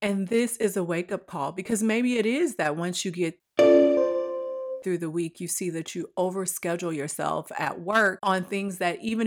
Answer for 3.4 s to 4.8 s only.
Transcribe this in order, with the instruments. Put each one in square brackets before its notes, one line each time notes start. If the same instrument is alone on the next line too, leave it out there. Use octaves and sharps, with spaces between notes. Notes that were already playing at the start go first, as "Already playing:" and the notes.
[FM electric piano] C#4 F4 A4 [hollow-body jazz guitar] D5
[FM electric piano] C5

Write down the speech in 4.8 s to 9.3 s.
through the week, you see that you overschedule yourself at work on things that even